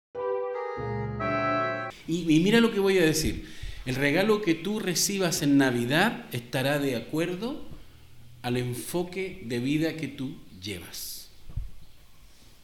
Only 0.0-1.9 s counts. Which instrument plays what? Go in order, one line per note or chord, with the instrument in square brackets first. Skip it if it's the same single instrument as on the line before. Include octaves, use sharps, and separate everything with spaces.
[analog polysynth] G4 [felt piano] B4 B5
[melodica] G#4 A#4
[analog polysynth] C#2 C#3 [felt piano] A#2 G#3
[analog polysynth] D3 F#3 C5 [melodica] C#5 G5 [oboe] E5